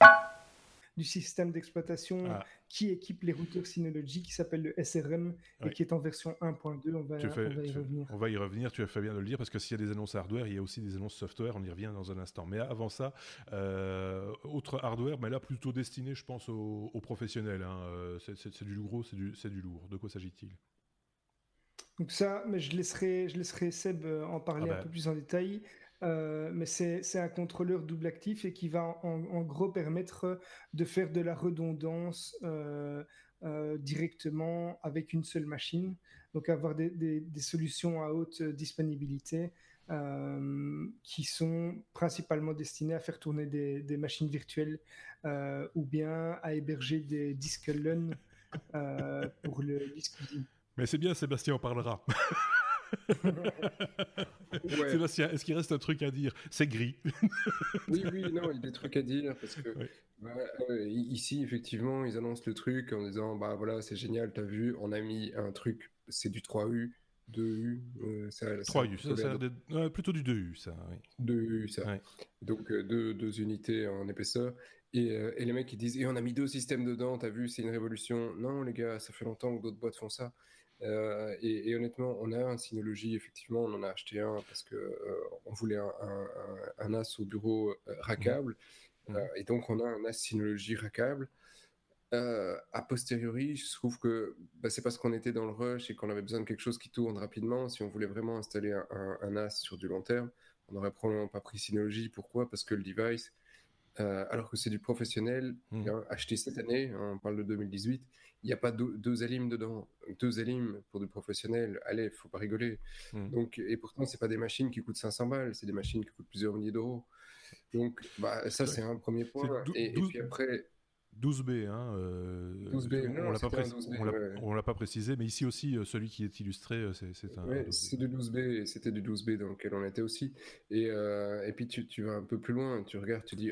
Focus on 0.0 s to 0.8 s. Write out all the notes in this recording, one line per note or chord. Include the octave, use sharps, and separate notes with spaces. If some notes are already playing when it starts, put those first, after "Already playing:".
E5 G#5 C#6 F#6